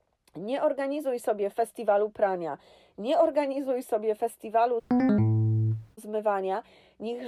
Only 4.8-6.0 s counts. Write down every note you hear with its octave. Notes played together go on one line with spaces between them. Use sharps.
B3
C4
G#3
A2